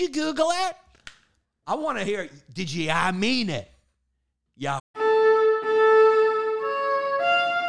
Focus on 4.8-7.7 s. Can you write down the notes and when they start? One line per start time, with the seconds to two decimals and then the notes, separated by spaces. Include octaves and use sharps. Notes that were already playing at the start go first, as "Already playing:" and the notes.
4.97 A4
5.63 A4
6.61 C#5
7.21 F5